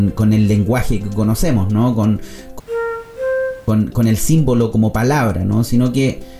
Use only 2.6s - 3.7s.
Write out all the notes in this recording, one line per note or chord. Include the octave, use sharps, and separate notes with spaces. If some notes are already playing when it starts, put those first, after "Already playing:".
A#4
C5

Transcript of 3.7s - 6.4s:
el símbolo como palabra, ¿no? Sino que